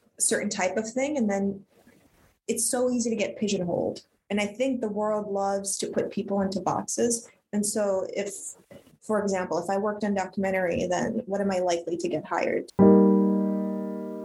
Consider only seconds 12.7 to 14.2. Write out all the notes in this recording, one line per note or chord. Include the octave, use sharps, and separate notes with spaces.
G3 A#3 D#4